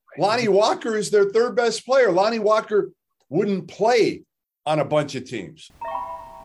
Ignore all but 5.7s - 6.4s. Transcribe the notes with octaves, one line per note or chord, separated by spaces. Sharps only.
E5 G5 A#5 B5 C#6